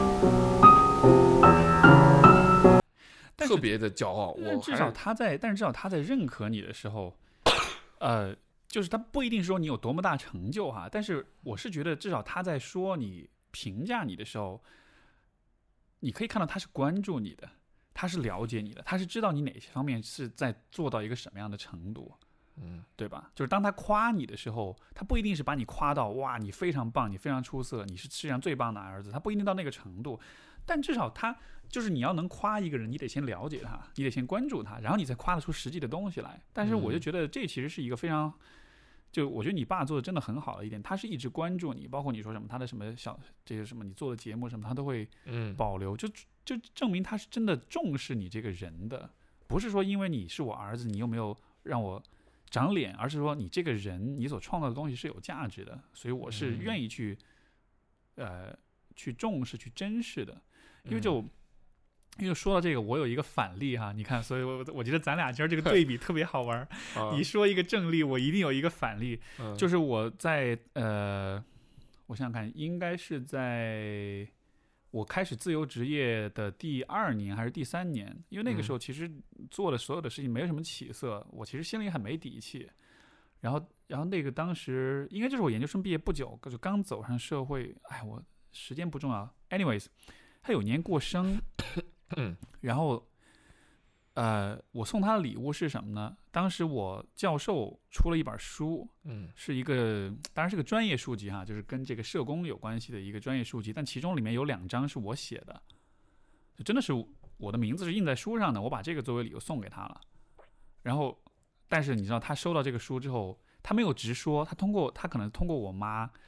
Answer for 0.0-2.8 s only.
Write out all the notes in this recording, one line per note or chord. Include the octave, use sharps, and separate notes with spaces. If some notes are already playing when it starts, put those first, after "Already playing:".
Already playing: C2 D6
B2 F#3
C#2 D#6
C3 F3
E2 E6
C#3 E3 F6
B1 E6
B2 F#3